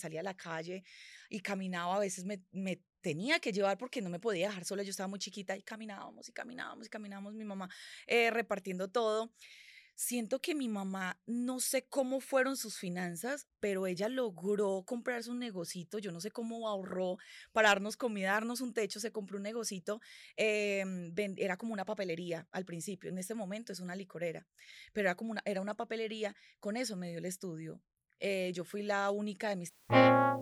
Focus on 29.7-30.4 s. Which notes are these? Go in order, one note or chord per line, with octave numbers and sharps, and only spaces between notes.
A#2 G#3 C4 C#4